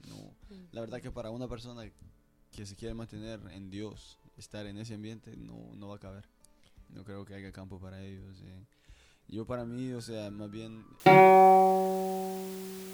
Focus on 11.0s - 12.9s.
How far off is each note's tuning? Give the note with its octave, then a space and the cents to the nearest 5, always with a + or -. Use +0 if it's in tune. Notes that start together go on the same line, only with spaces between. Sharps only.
F#3 +40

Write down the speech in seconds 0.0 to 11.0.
No, la verdad que para una persona que se quiere mantener en Dios, estar en ese ambiente, no, no va a caber. No creo que haya campo para ellos. eh. Yo para mí, o sea, más bien